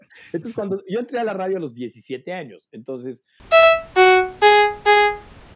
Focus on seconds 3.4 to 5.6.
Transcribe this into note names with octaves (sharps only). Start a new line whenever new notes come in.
E5
F#4
G#4
G#4